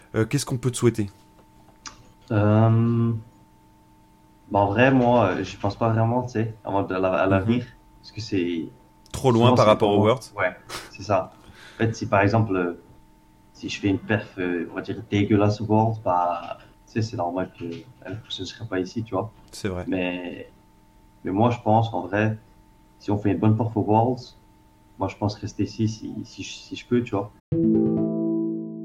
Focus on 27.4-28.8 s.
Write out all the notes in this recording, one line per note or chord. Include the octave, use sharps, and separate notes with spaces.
E3
A3
G4
E3
E4